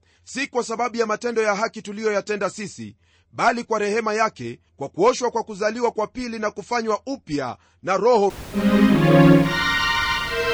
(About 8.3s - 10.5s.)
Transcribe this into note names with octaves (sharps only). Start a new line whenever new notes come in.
G3 G#3 C4 D#5
D#3 F3 C#4 F4 C#5
A#5 C6 D6 F6 F#6 A#6
A#4 E5 C6 E6 G6